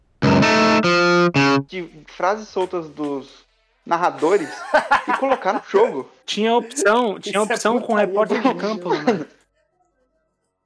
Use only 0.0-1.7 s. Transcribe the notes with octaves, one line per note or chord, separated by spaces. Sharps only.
C#2 F#2
A3 D#4
F3
C#3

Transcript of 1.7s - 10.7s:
de frases soltas dos narradores e colocar no jogo. Tinha opção, tinha Isso é opção com putaria repórter de campo, mano.